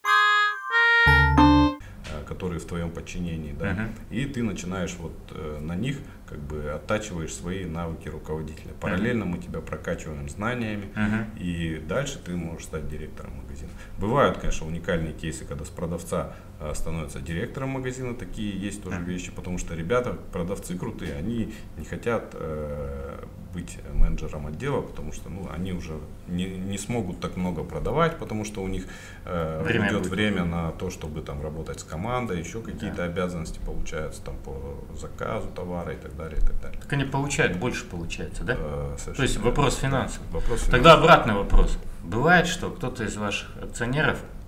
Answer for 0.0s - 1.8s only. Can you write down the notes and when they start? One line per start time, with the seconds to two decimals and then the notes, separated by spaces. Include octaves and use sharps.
0.05 G#4 C6 D6 G6
0.72 A#4
1.06 D2 C#3 A5
1.38 D4 C5